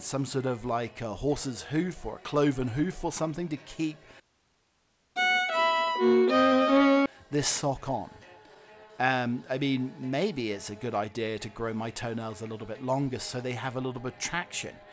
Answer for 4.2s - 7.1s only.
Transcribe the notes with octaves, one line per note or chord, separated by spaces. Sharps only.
F#5
E5 B5
A#3 F#4
C4 D#5
C#4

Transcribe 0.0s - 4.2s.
Some sort of like a horse's hoof or a cloven hoof or something to keep